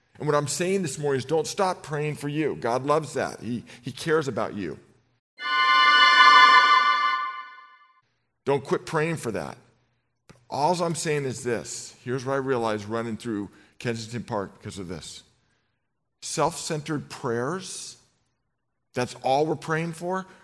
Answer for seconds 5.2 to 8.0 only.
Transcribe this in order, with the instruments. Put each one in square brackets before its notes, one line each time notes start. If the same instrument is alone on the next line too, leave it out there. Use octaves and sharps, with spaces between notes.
[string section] C6 D6 F#6 A6 C7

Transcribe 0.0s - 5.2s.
And what I'm saying this morning is don't stop praying for you. God loves that. He, he cares about you.